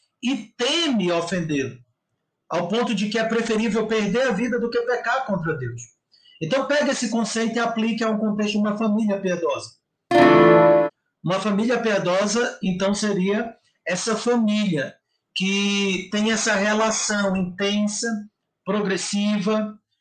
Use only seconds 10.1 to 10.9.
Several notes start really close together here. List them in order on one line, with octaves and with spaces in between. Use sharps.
F4 D4 E3 A3